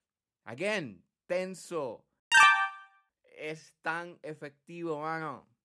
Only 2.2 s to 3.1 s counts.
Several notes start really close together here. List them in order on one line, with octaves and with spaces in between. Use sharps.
A#5 G6 A5 D6 G5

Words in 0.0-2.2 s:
again, tenso.